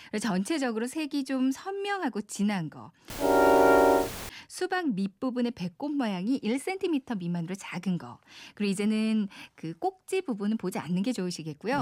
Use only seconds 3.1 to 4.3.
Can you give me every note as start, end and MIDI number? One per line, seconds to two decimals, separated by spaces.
3.21 4.04 61
3.21 4.04 62
3.21 4.04 64
3.21 4.04 66
3.21 4.04 67
3.21 4.04 70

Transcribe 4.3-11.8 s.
수박 밑부분의 배꼽 모양이 1cm 미만으로 작은 거. 그리고 이제는 그 꼭지 부분은 보지 않는 게 좋으시겠고요.